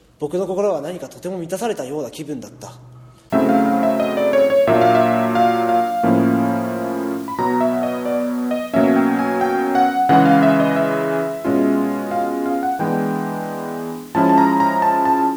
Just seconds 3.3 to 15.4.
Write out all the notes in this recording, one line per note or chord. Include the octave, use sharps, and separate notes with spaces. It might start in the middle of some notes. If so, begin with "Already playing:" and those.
C#3 F#3 A3 C4 E4 E5
F5
F5
E5
D#5
D5
C#5
C#5
A#2 F#3 A#3 D4 E5
F5
E5
F5
F5
A2 F3 A#3 C#4 E4
B5
B2 F#3 B3 A#5
E5
D#5
D5
D#5
B2 F#3 A#3 C#4 E5
G5
G#5
G5
F#5
C#3 E3 G#3 F#5
F5
E5
D#5
E5
B2 G#3 C#4 F4
F5
F5
F#5
E3 G#3 B3 D4 G5
F3 G#3 C#4 E4 A5
A5
A#5
A#5
A5
A5